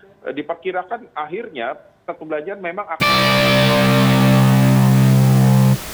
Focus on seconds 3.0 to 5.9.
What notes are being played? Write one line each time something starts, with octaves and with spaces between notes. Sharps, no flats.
C2 D5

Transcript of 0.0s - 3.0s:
eh, diperkirakan akhirnya pusat perbelanjaan memang